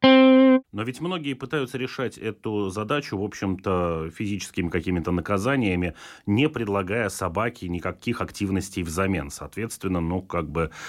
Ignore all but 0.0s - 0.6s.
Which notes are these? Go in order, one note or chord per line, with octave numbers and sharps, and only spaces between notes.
C4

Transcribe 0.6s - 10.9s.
Но ведь многие пытаются решать эту задачу, в общем-то, физическими какими-то наказаниями, не предлагая собаке никаких активностей взамен. Соответственно, ну, как бы,